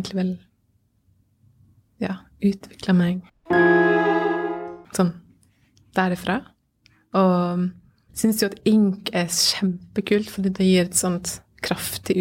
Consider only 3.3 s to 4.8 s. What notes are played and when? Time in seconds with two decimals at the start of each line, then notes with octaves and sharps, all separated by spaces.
3.50 F3 E4 F4 G#4 G#6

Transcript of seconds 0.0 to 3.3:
egentlig vel ja, utvikla meg